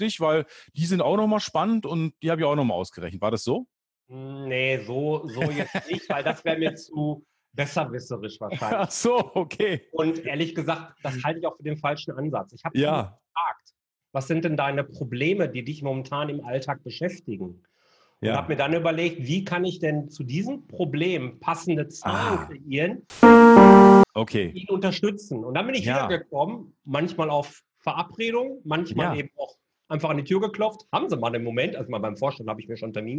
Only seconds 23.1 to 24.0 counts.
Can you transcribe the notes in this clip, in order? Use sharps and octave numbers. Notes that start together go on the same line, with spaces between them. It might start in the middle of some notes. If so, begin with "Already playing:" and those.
A#3
G3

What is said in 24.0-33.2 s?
okay. die ihn unterstützen. Und dann bin ich ja. wiedergekommen, manchmal auf Verabredung, manchmal ja. eben auch einfach an die Tür geklopft. Haben sie mal einen Moment, also mal beim Vorstand habe ich mir schon einen Termin